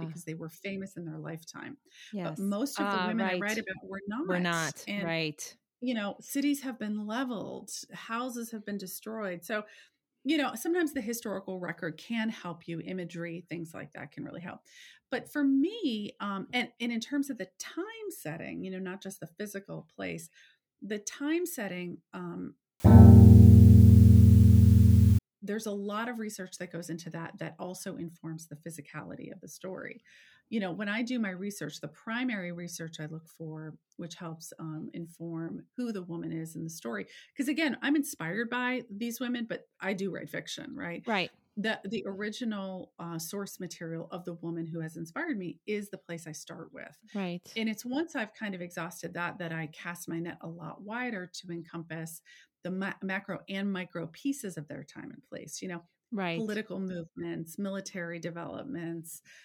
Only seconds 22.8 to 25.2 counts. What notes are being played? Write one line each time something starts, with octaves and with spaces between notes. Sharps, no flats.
F2 A2 G3 A#3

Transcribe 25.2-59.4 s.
there's a lot of research that goes into that that also informs the physicality of the story you know when i do my research the primary research i look for which helps um, inform who the woman is in the story because again i'm inspired by these women but i do write fiction right right the the original uh, source material of the woman who has inspired me is the place I start with. Right. And it's once I've kind of exhausted that that I cast my net a lot wider to encompass the ma- macro and micro pieces of their time and place. You know, right. Political movements, military developments,